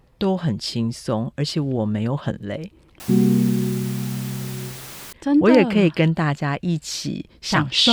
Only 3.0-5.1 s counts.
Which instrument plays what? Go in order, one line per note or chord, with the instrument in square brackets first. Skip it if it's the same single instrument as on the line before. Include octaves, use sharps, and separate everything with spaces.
[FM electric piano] C3 G3 A#3 F#4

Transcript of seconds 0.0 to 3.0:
都很轻松，而且我没有很累。